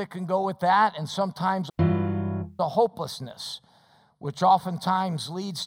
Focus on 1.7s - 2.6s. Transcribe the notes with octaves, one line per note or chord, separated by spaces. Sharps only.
G2 E3 F#3 F4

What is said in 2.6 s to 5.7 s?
a hopelessness, which oftentimes leads